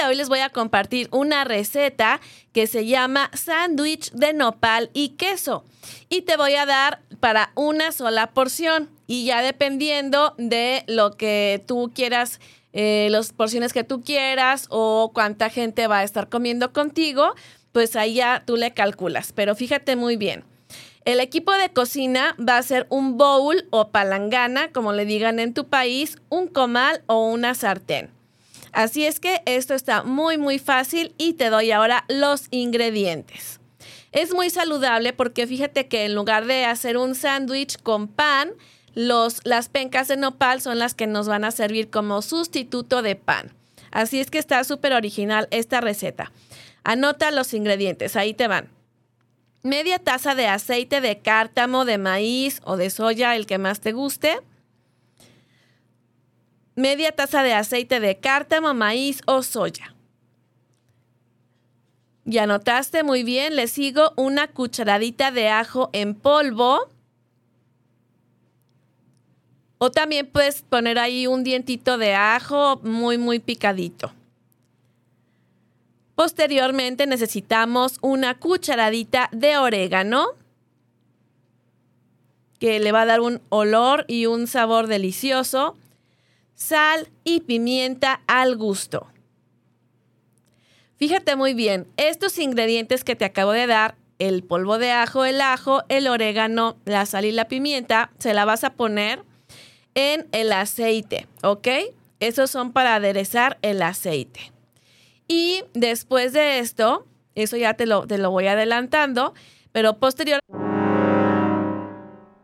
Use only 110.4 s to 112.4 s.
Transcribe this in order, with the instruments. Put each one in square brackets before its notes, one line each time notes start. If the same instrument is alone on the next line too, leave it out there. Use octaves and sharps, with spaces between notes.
[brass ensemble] G#2 C#3 F#3 G3 C4